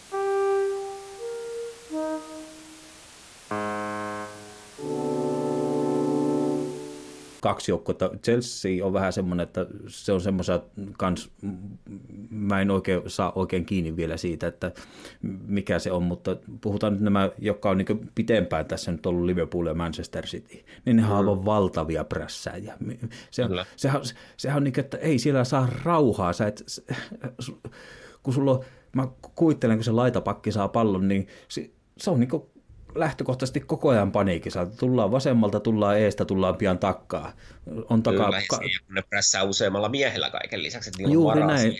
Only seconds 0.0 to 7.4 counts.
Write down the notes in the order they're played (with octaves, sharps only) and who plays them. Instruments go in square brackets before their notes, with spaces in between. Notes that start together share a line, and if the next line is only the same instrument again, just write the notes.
[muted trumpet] G4
[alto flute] A#4
D#4
[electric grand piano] G#2
[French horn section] B2 D3 C4 D4 F#4 A4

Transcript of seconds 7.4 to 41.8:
kaksi joukkuetta. Chelsea on vähän semmoinen, että se on semmoisia kans, mä en oikein saa oikein kiinni vielä siitä, että mikä se on, mutta puhutaan nyt nämä, jotka on niin pitempään tässä nyt ollut Liverpool ja Manchester City, niin ne mm. on valtavia prässäjiä. Se, sehän, sehän on niin, että ei siellä saa rauhaa, sä et, kun sulla on mä kuvittelen, kun se laitapakki saa pallon, niin se, se on niin lähtökohtaisesti koko ajan paniikissa. Tullaan vasemmalta, tullaan eestä, tullaan pian takkaa. On takaa... Kyllä, ka- ne prässää useammalla miehellä kaiken lisäksi, että Juuri on näin.